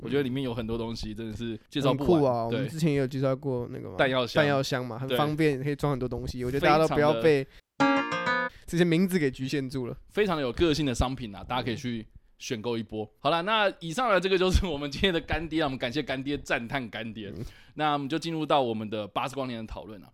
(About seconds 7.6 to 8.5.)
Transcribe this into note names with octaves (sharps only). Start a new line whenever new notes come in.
A#3 C#4
F4
F3
B3